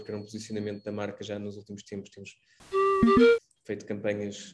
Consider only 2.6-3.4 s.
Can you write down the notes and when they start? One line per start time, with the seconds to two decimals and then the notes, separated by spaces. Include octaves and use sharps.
2.72 G4
3.03 A#3
3.06 G4
3.17 B3 A#4